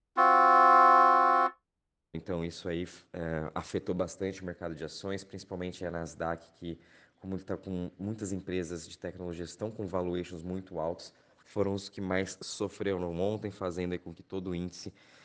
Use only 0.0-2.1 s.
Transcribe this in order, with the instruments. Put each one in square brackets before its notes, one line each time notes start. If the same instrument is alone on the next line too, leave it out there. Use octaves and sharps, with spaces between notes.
[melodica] C4 F4 F#4